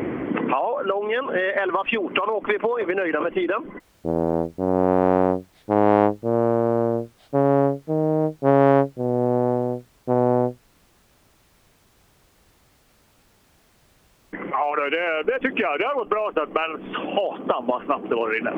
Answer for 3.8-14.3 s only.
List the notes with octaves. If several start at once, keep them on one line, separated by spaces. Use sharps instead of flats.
E2
F#2
G#2
A#2
C#3
D#3
C#3
B2
B2